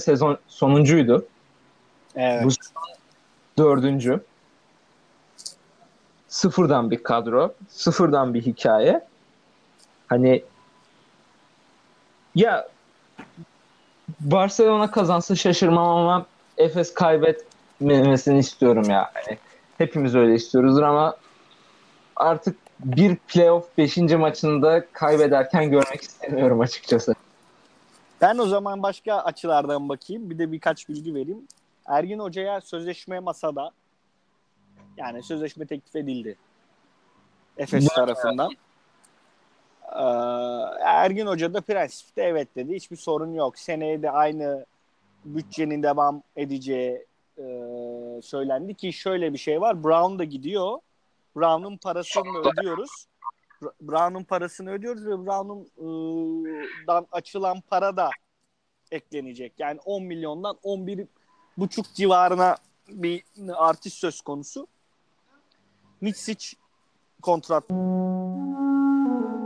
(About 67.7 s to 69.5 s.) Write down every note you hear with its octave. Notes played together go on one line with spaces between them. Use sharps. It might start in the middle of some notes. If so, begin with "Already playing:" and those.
Already playing: F#3
C#4
C#4
B3
A3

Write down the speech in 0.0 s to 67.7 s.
sezon sonuncuydu. Evet. Bu sezon dördüncü. Sıfırdan bir kadro. Sıfırdan bir hikaye. Hani ya Barcelona kazansa şaşırmam ama Efes kaybetmemesini istiyorum ya. Hani hepimiz öyle istiyoruzdur ama artık bir playoff 5. maçında kaybederken görmek istemiyorum açıkçası. Ben o zaman başka açılardan bakayım. Bir de birkaç bilgi vereyim. Ergin Hoca'ya sözleşme masada yani sözleşme teklif edildi. Efes tarafından. Ee, Ergin Hoca da prensipte evet dedi. Hiçbir sorun yok. Seneye de aynı bütçenin devam edeceği e, söylendi ki şöyle bir şey var. Brown da gidiyor. Brown'un parasını ödüyoruz. Br- Brown'un parasını ödüyoruz ve Brown'un e, açılan para da eklenecek. Yani 10 milyondan 11 buçuk civarına bir artış söz konusu. Mitsic kontrat